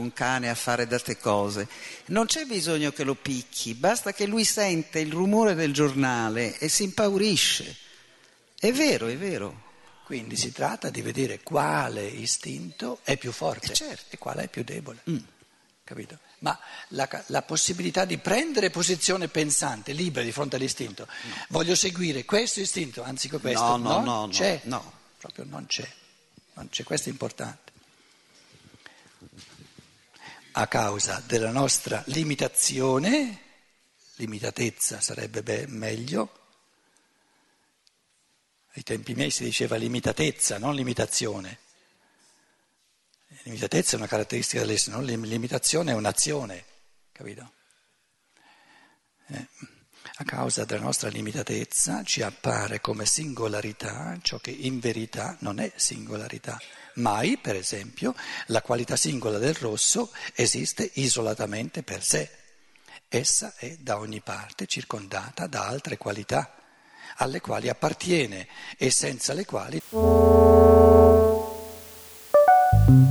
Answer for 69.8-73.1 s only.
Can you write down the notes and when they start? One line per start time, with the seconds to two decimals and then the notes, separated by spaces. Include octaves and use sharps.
69.95 E2 A3
72.34 D5
72.48 F#5
72.72 G#1
72.88 C3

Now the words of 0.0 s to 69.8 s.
un cane a fare da te cose, non c'è bisogno che lo picchi, basta che lui sente il rumore del giornale e si impaurisce. È vero, è vero. Quindi si tratta di vedere quale istinto è più forte Eh, certo. e quale è più debole. Capito? Ma la, la possibilità di prendere posizione pensante, libera di fronte all'istinto, voglio seguire questo istinto anziché questo, No, no, non no, no, c'è, no. proprio non c'è, c'è, questo è importante. A causa della nostra limitazione, limitatezza sarebbe be- meglio, ai tempi miei si diceva limitatezza, non limitazione. Limitatezza è una caratteristica dell'essere, non lim- limitazione è un'azione, capito? Eh, a causa della nostra limitatezza ci appare come singolarità ciò che in verità non è singolarità. Mai, per esempio, la qualità singola del rosso esiste isolatamente per sé. Essa è da ogni parte circondata da altre qualità alle quali appartiene e senza le quali